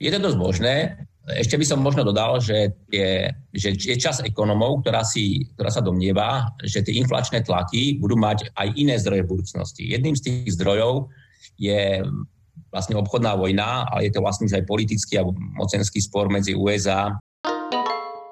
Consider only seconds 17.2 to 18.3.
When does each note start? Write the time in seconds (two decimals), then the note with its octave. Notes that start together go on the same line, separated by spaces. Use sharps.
17.45 D#4 F4 A#4
17.72 B3 G#4 D#5 B5
17.86 A4 F5 C#6